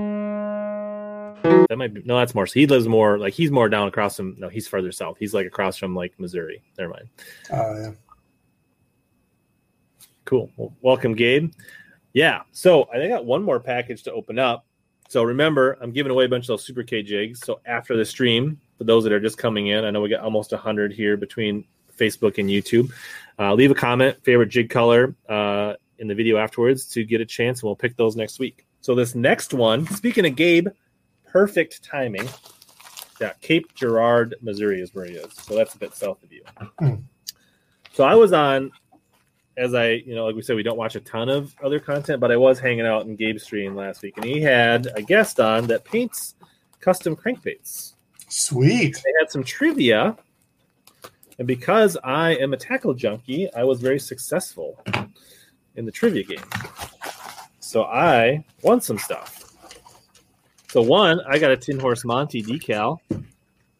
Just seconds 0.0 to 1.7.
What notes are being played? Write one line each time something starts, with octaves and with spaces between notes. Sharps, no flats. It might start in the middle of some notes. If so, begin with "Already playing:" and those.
Already playing: G#3
E3
F#3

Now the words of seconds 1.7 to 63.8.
That might be no, that's more. So He lives more like he's more down across from. No, he's further south. He's like across from like Missouri. Never mind. Uh, yeah. Cool. Well, welcome, Gabe. Yeah. So I got one more package to open up. So remember, I'm giving away a bunch of those Super K jigs. So after the stream, for those that are just coming in, I know we got almost 100 here between Facebook and YouTube. Uh, leave a comment, favorite jig color uh, in the video afterwards to get a chance, and we'll pick those next week. So this next one, speaking of Gabe, perfect timing. Yeah, Cape Girard, Missouri is where he is. So that's a bit south of you. So I was on as I, you know, like we said, we don't watch a ton of other content, but I was hanging out in Gabe's stream last week, and he had a guest on that paints custom crankbaits. Sweet. They had some trivia, and because I am a tackle junkie, I was very successful in the trivia game. So I won some stuff. So one, I got a Tin Horse Monty decal.